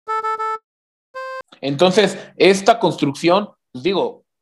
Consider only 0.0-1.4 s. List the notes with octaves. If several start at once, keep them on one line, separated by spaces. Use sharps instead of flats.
A4
A4
A4
C5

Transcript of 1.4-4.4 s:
Entonces, esta construcción, pues digo,